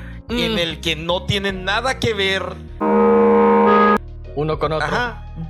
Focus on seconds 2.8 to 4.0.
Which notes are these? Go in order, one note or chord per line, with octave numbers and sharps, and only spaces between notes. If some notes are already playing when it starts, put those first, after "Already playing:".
Already playing: D#2 D#3 G#3
G#4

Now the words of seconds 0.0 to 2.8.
Mm. en el que no tiene nada que ver.